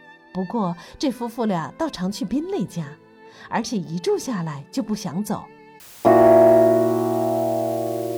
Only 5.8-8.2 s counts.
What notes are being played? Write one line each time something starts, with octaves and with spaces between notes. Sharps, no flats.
A#2 E4 F#4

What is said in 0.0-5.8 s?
不过这夫妇俩倒常去宾蕾家，而且一住下来就不想走。